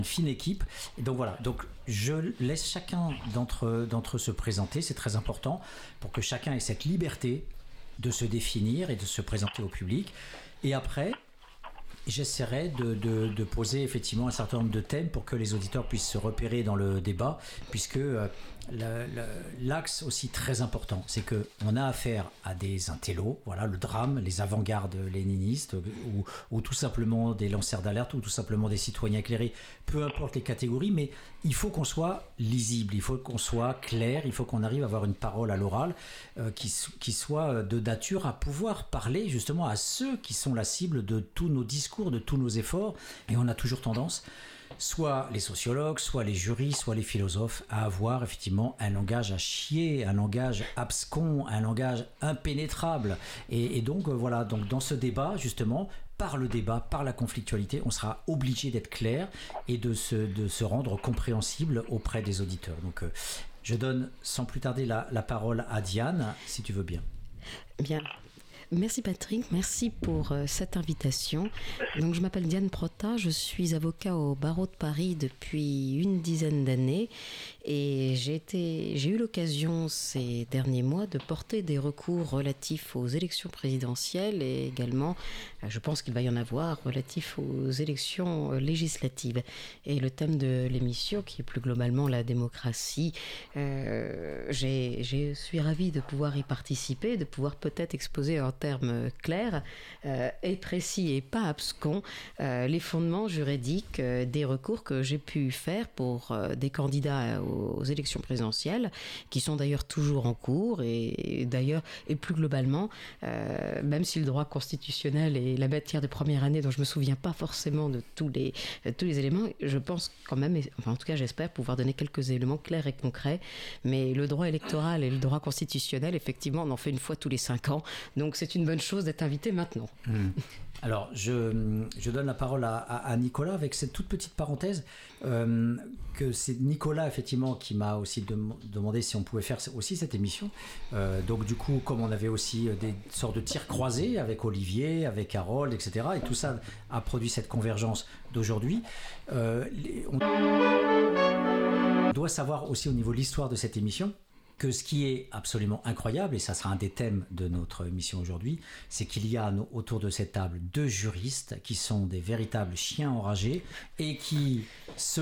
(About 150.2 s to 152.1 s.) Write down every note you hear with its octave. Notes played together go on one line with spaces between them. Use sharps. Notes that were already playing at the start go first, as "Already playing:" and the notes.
Already playing: G#3 D4
B4
A4
F#3 B3 D4 C#5
A4
A4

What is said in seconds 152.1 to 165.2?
doit savoir aussi au niveau de l'histoire de cette émission que ce qui est absolument incroyable, et ça sera un des thèmes de notre émission aujourd'hui, c'est qu'il y a autour de cette table deux juristes qui sont des véritables chiens enragés et qui se